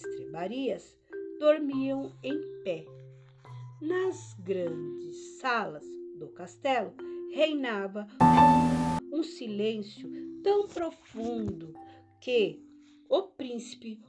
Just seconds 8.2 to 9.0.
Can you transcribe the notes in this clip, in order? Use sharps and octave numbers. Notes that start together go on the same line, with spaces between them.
E2 A5
A5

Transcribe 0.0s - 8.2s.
estrebarias dormiam em pé. Nas grandes salas do castelo reinava